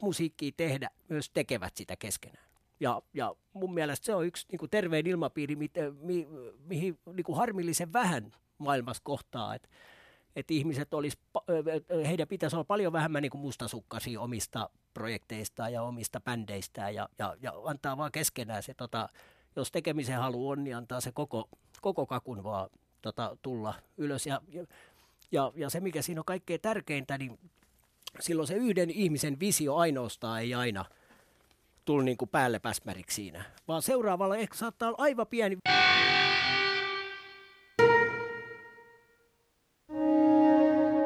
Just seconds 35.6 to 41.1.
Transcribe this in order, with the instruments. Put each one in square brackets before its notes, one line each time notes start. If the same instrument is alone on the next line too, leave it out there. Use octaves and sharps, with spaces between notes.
[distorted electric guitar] G4 F#5
[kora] A#4
[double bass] C#4 D#4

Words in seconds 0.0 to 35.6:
musiikkia tehdä, myös tekevät sitä keskenään. Ja, ja mun mielestä se on yksi niin kuin terveen ilmapiiri, mi, mi, mihin niin kuin harmillisen vähän maailmassa kohtaa, että että ihmiset olisi, heidän pitäisi olla paljon vähemmän niin kuin mustasukkaisia omista projekteistaan ja omista bändeistään ja, ja, ja antaa vaan keskenään se, tota, jos tekemisen halu on, niin antaa se koko, koko kakun vaan tota, tulla ylös. Ja, ja ja, ja se, mikä siinä on kaikkein tärkeintä, niin silloin se yhden ihmisen visio ainoastaan ei aina tullut niin kuin päälle päsmäriksi siinä. Vaan seuraavalla ehkä saattaa olla aivan pieni